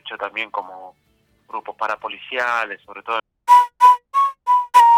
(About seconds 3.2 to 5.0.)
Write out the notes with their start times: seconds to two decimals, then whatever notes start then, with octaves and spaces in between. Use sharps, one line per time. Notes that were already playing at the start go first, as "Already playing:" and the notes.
3.49 B5
3.81 B5
4.14 C#6
4.47 B5
4.74 B5
4.80 A#5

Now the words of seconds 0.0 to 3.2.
hecho, también como grupos parapoliciales, sobre todo